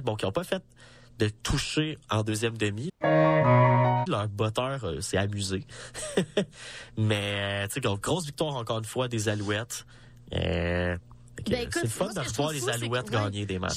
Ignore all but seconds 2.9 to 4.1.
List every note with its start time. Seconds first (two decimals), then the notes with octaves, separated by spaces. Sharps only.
3.04 D#3 C#5 F5
3.24 A#5 C#6
3.44 B2 B5 D#6
3.57 B5
3.64 A#5 C#6
3.84 F#5 A#5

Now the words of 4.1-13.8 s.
Leur botteur euh, s'est amusé. Mais, euh, tu sais, grosse victoire encore une fois des Alouettes. Euh, Ben, c'est fun de revoir les Alouettes ouais, gagner des matchs.